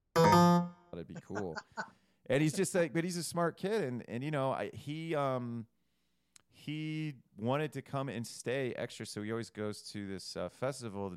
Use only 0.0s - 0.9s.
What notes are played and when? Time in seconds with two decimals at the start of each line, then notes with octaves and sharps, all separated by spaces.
0.16 E3
0.24 G#2
0.32 F3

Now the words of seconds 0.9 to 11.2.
it'd be cool. and he's just like, but he's a smart kid, and and you know, I, he um he wanted to come and stay extra, so he always goes to this uh, festival, the